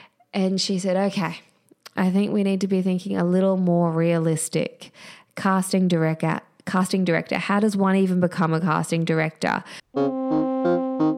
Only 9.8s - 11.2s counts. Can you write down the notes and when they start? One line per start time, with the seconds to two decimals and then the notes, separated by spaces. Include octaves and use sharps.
9.96 C#3 C4
10.31 D#3
10.64 F3
10.99 D#3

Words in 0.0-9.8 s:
And she said okay i think we need to be thinking a little more realistic. Casting director casting director how does one even become a casting director?